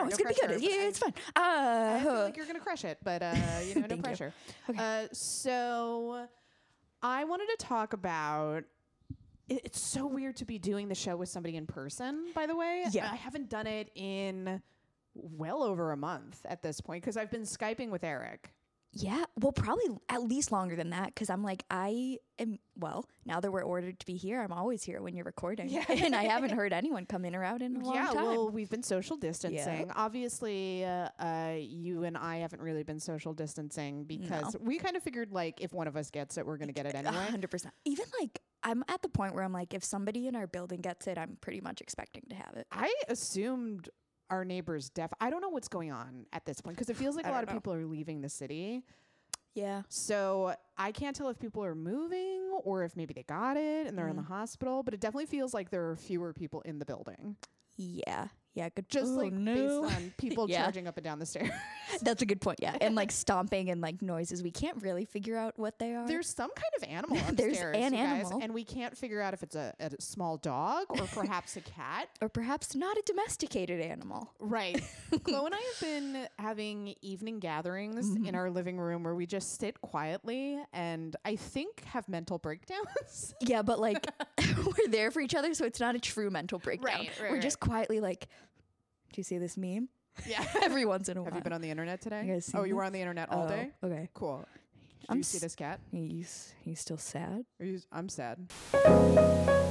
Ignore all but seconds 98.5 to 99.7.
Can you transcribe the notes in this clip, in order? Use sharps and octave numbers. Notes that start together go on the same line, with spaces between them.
C#5
F2 C#3 F3 G#3 B3 D#5
D#5
C#5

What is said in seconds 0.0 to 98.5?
no It's gonna be good. Yeah, it's fine. I feel Uh, like you're going to crush it, but uh, you know, no Thank you. pressure. Okay. Uh, so I wanted to talk about. it- It's so weird to be doing the show with somebody in person. By the way, Yeah. I haven't done it in well over a month at this point because I've been skyping with Eric. yeah, well, probably at least longer than that because I'm like, I am, well, now that we're ordered to be here, I'm always here when you're recording. Yeah. and I haven't heard anyone come in or out in a long yeah, time. Yeah, well, we've been social distancing. Obviously, uh, uh, you and I haven't really been social distancing because we kind of figured like if one of us gets it, we're going to get it anyway. hundred percent. Even like, I'm at the point where I'm like, if somebody in our building gets it, I'm pretty much expecting to have it. I assumed our neighbors deaf. I don't know what's going on at this point because it feels like a lot of know. people are leaving the city. Yeah. So I can't tell if people are moving or if maybe they got it and they're in Mm. the hospital. But it definitely feels like there are fewer people in the building, Yeah. Yeah. Good. just oh, like no. based on people Yeah. charging up and down the stairs. That's a good point. Yeah. And like stomping and like noises. We can't really figure out what they are. There's some kind of animal upstairs, There's an you guys, animal. and we can't figure out if it's a, a small dog or perhaps a cat. or perhaps not a domesticated animal. Right. Chloe and I have been having evening gatherings Mm-hmm. in our living room where we just sit quietly and I think have mental breakdowns. Yeah, but like we're there for each other, so it's not a true mental breakdown. Right, right, we're right. just quietly like, do you see this meme? yeah. Every once in a while. Have you been on the internet today? You guys Oh, you were on the internet all Oh, day? Okay. Cool. Did I'm you see this cat? He's he's still sad. Are you, I'm sad.